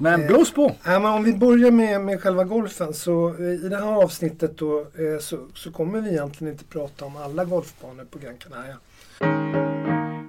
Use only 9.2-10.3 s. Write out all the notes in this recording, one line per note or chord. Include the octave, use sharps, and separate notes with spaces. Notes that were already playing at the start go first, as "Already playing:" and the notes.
D#3 G#3 C#4
D#3 G#3 C#4
D#3 A#3 D#4